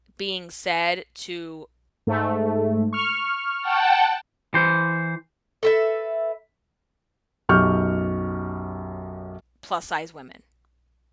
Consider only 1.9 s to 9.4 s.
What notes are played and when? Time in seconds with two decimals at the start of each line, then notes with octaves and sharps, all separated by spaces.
2.07 G#2 A3
2.93 C#6 F6
3.62 F#5 G5 A5
4.54 E3 C5
5.63 A4 B4 E5
7.49 B1 F#2 G4 C#6 F6 G6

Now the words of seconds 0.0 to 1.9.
being said to